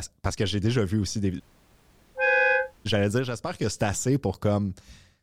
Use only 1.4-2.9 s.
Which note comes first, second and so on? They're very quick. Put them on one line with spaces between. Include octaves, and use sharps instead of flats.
C5 G#5 B4